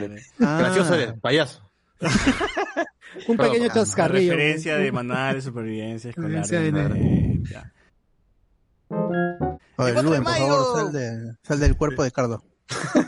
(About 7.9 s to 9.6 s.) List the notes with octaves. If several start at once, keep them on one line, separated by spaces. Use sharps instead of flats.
E3 F3 G#3 A4 C5 D#5
F3 F5 F6 G#6
D#2 B3 C#4 F#4 F#5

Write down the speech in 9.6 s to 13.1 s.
Oye, El 4 de Luen, por mayo. favor, sal, de- sal del cuerpo de Cardo.